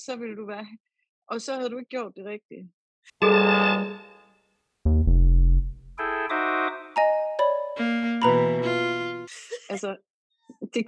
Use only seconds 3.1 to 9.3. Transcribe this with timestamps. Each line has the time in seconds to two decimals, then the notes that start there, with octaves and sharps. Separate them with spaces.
3.22 A1 A#2 G3 G#3 F#4 G#4 A4 A5
4.85 D#2
5.06 F1
5.98 E4 G#4 A4 G5
6.30 D#4 F#4 C5 E5 D6 D#6
6.96 D#5 G#5 A#5
7.39 C#5 D5 B5
7.76 A#3
8.22 B2 E3 B4 A#5 B5
8.62 F4